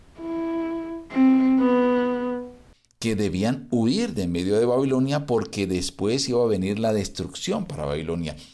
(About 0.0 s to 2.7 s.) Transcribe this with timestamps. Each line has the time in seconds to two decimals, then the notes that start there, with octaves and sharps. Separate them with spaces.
0.20 E4
1.12 C4
1.59 B3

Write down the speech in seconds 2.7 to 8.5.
que debían huir de en medio de Babilonia porque después iba a venir la destrucción para Babilonia.